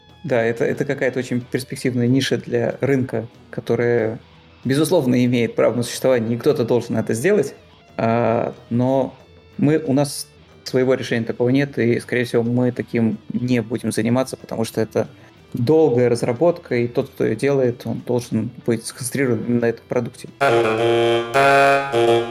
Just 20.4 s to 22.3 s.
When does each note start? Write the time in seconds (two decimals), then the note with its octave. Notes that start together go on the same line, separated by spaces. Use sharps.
20.41 C#3
20.50 A#2
20.63 A2
20.78 A#2
21.35 C#3
21.93 A#2
22.07 A#2